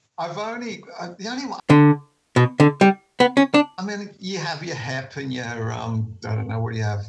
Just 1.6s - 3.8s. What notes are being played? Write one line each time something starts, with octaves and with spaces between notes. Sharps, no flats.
D3
B2
D3
G3
B3
C#4
D4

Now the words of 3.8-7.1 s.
I mean, you have your Hep and your um, I don't know what you have